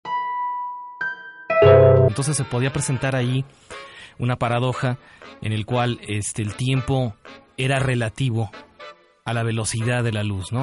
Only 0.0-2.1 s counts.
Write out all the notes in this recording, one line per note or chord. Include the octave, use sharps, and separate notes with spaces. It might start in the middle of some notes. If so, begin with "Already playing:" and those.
B5
G6
E5 D#7
G2 C3 G#4 C5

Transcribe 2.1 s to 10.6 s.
Entonces se podía presentar ahí una paradoja en el cual este el tiempo era relativo a la velocidad de la luz, ¿no?